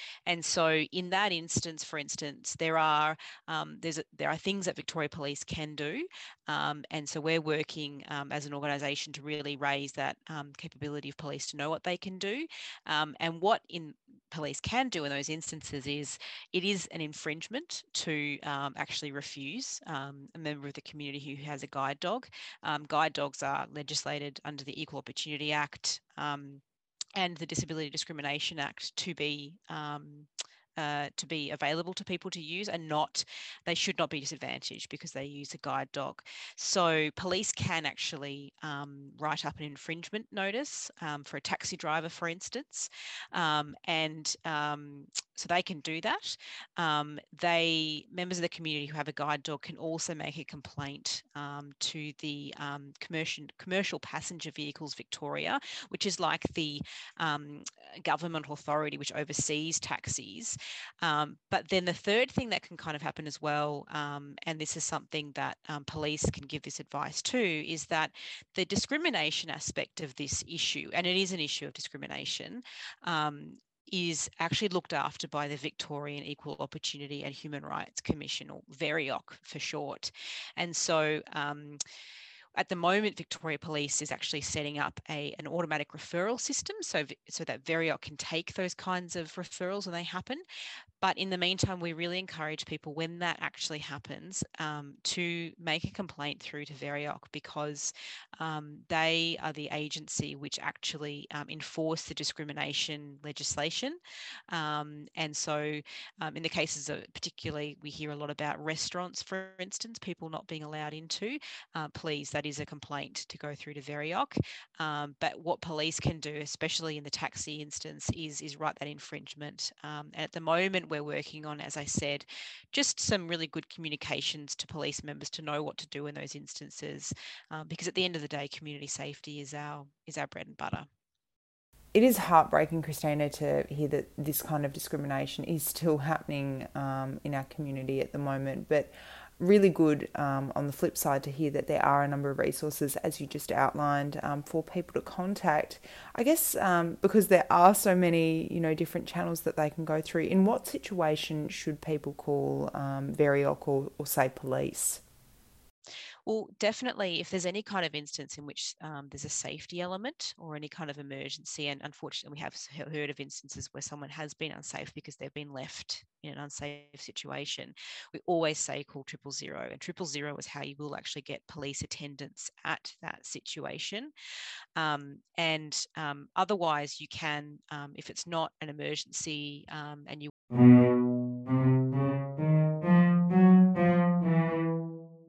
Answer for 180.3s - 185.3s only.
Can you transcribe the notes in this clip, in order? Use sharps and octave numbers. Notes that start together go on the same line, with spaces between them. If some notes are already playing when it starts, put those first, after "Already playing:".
B2
C3
C#3
D#3
F3
F#3
F3
E3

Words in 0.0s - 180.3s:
And so, in that instance, for instance, there are um, there's a, there are things that Victoria Police can do, um, and so we're working um, as an organisation to really raise that um, capability of police to know what they can do, um, and what in police can do in those instances is it is an infringement to actually refuse a member of the community who has a guide dog. guide dogs are legislated under the Equal Opportunity Act. Um, and the Disability Discrimination Act to be um, uh, to be available to people to use and not they should not be disadvantaged because they use a guide dog. So police can actually um, write up an infringement notice um, for a taxi driver for instance um, and um, so they can do that. Um, they members of the community who have a guide dog can also make a complaint um, to the commercial commercial passenger vehicles victoria which is like the government authority which oversees taxis um, but then the third thing that can kind of happen as well, um, and this is something that um, police can give this advice to, is that the discrimination aspect of this issue, and it is an issue of discrimination, um, is actually looked after by the Victorian Equal Opportunity and Human Rights Commission, or VEOHRC for short. And so um, at the moment, Victoria Police is actually setting up a, an automatic referral system so, so that VEOHRC can take those kinds of referrals when they happen. But in the meantime, we really encourage people when that actually happens um, to make a complaint through to VEOHRC because um, they are the agency which actually um, enforce the discrimination legislation. Um, and so, um, in the cases of particularly, we hear a lot about restaurants, for instance, people not being allowed into. Uh, please, that is a complaint to go through to VEOHRC. Um, but what police can do, especially in the taxi instance, is is write that infringement. and at the moment, we're working on, as I said, just some really good communications to police members to know what to do in those instances, um, because at the end of the day, community safety is our is our bread and butter. It is heartbreaking, Christina, to hear that this kind of discrimination is still happening um, in our community at the moment. But really good um, on the flip side to hear that there are a number of resources, as you just outlined, um, for people to contact. I guess um, because there are so many, you know, different channels that they can go through. In what situation should people call um, VEOHRC or, or say police? Well, definitely, if there's any kind of instance in which um, there's a safety element or any kind of emergency, and unfortunately, we have heard of instances where someone has been unsafe because they've been left in an unsafe situation, we always say call triple zero. And triple zero is how you will actually get police attendance at that situation. Um, and um, otherwise, you can, um, if it's not an emergency um, and you